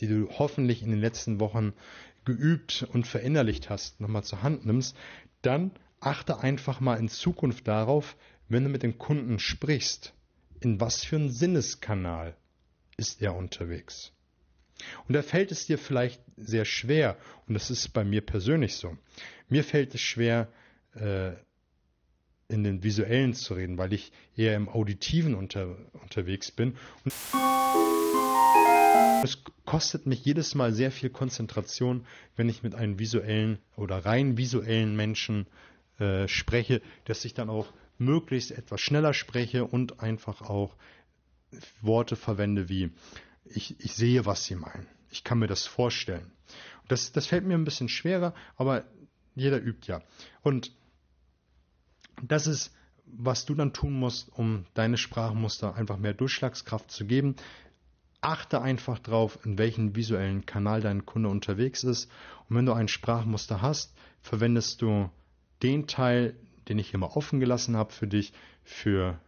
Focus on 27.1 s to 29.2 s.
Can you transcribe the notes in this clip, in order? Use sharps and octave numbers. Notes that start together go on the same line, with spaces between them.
C4 C#6
E4 G#4
C4 C6
A#5
E4 G#4 G#5
F5
G5
A#3 E5